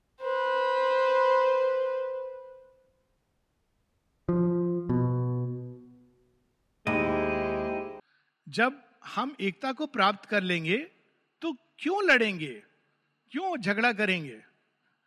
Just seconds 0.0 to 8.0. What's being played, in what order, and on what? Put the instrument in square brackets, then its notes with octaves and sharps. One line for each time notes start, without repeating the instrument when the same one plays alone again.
[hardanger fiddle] B4 C5
[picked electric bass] F3
B2
[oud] D#2 [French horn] G#3 [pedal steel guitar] D#4 E4 D#5 [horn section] G4 C5